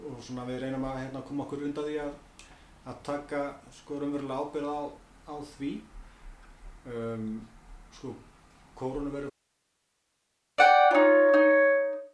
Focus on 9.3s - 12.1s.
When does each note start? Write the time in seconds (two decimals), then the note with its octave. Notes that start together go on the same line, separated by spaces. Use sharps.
10.58 D5 F#5 G5
10.91 D#4 F4 C#5
11.34 D#4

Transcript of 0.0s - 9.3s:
og svona við reynum að hérna, koma okkur undan því að, að taka sko raunverulega ábyrð á, á því um, sko koronaviru